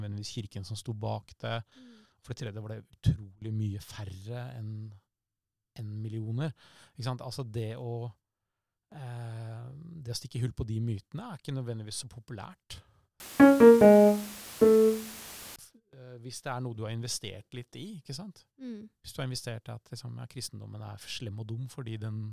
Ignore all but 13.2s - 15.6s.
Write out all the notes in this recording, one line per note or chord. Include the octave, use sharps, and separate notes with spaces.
C#4
A#3
G#3
A3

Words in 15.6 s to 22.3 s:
Eh, hvis det er noe du har investert litt i. ikke sant? Mm. Hvis du har investert i at liksom, ja, kristendommen er slem og dum fordi den